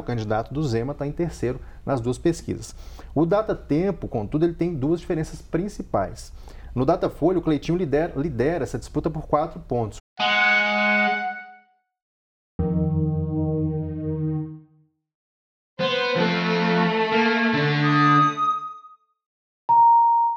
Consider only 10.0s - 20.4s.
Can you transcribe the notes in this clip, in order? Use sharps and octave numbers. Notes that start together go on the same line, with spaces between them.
G#3 F#5
F2 D#3
B3 C5
F3 A3 C4
A#3
D3 D4
D#6
A#5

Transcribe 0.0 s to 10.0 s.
candidato do Zema, está em terceiro nas duas pesquisas. O data tempo, contudo, ele tem duas diferenças principais. No Datafolha, o Cleitinho lidera, lidera, essa disputa por quatro pontos,